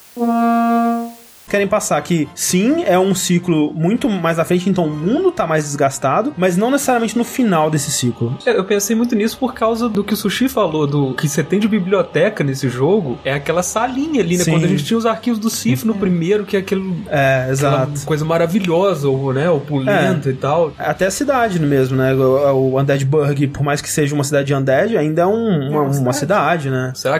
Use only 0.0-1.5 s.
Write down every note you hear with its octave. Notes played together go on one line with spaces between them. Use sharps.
A#3